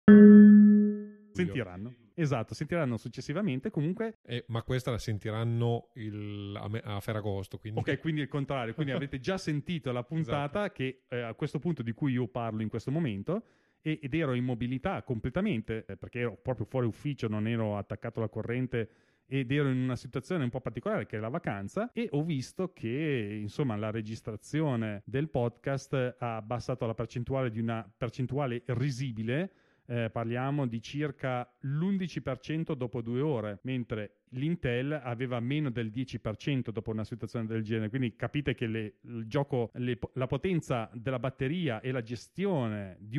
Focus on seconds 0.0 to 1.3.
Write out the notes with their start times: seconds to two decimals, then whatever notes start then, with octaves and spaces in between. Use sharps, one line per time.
0.08 G#3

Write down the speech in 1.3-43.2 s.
Sentiranno, esatto, sentiranno successivamente. Comunque. Eh, ma questa la sentiranno il, a, a, Ferragosto. Quindi... Ok, quindi il contrario. Quindi avete già sentito la puntata esatto. che eh, a questo punto di cui io parlo in questo momento ed ero in mobilità completamente eh, perché ero proprio fuori ufficio, non ero attaccato alla corrente ed ero in una situazione un po' particolare che è la vacanza e ho visto che insomma la registrazione del podcast ha abbassato la percentuale di una percentuale risibile eh, parliamo di circa l'11% dopo due ore, mentre l'Intel aveva meno del 10% dopo una situazione del genere. Quindi capite che le, il gioco, le, la potenza della batteria e la gestione di